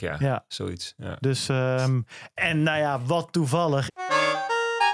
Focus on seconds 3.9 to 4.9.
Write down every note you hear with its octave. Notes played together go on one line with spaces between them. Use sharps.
F#4
D#3 D4 C#5
G5
A#4
G4 G#5 A#5